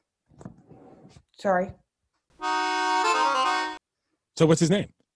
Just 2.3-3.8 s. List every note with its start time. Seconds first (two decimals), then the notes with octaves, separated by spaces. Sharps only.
2.41 D#4 F#4
3.04 F4 A4
3.14 C4 D#4
3.24 C#4
3.34 C4
3.44 D#4 F#4